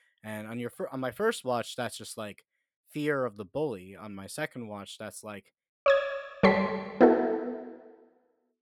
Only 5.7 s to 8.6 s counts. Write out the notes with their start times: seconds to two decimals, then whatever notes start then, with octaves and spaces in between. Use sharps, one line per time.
5.86 C#5 D#6 G#6
6.43 G3 A4 C#5 C6 B6
7.01 B3 E4 F#4 A4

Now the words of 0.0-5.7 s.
And on your fir- on my first watch, that's just like fear of the bully. On my second watch, that's like